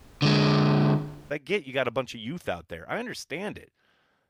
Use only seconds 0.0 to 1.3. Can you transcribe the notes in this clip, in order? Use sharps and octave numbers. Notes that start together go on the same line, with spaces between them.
D3 G#3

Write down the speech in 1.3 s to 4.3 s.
I get you got a bunch of youth out there. I understand it.